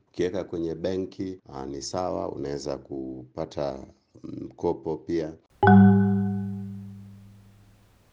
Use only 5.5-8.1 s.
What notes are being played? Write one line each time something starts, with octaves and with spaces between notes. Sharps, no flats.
G#2 G3